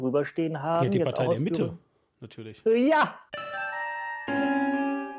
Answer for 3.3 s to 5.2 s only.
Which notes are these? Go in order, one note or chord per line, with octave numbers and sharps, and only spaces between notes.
D5 E6
D5 G5 A5
A#5
C4 C#4 E4 F4 G#5
G4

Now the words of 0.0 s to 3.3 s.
drüber stehen haben. Ja, die Partei der Mitte, natürlich. Ja,